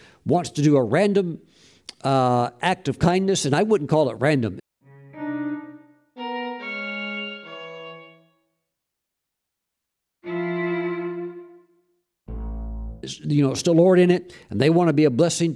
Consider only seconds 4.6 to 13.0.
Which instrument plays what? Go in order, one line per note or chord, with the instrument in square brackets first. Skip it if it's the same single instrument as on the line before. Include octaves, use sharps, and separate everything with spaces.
[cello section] C#3
[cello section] C3 D#4 [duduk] D4
[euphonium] B3 [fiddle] A#4
[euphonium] G#3 [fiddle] C#5 F6
[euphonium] E3 [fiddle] C#5
[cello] F3 E4 [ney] F4
[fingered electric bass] A1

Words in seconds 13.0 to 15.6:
It's, you know, it's the Lord in it, and they want to be a blessing